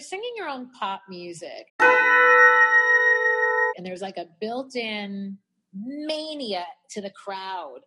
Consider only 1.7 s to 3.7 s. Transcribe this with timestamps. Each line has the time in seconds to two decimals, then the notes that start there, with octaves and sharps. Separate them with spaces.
1.80 A4 B4 A#6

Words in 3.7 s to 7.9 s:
and there's like a built in mania to the crowd